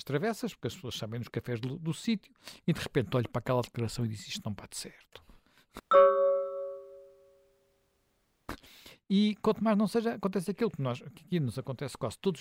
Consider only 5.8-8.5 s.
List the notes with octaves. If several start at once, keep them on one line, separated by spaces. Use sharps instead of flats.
G4 C#5 D#6 E6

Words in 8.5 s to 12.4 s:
E quanto mais não seja, acontece aquilo que, nós, que aqui nos acontece quase todos